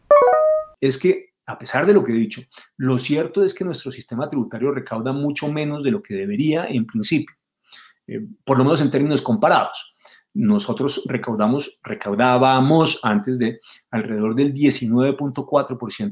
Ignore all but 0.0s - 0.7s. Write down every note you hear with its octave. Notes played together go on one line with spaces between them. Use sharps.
D5
C#6
B4
F#5
D#5